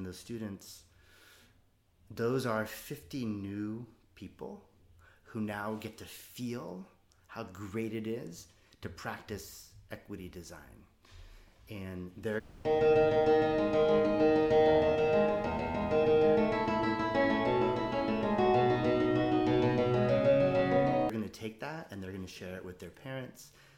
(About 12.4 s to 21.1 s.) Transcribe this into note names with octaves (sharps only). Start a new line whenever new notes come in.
D#3
D#3
D#3
D#3
D#3
D#4
G#3
D#3
G#3
D#4
D#3
D#4
D#3
E2
D#3
D#3
G#3
G#3
E2
E2
G#3
D#3
D#3
G#3
A3
E4
E4
E4
E4
C#4
A3
B2
E4
E4
C#4
A3
G#3
F#4
B2
D#4
B2
D#4
F#4
D#4
B2
B2
B2
G#3
C#3
C#3
F#3
C#3
B3
D#4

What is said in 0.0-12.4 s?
those students, those are 50 new people who now get to feel how great it is to practice equity design. And they're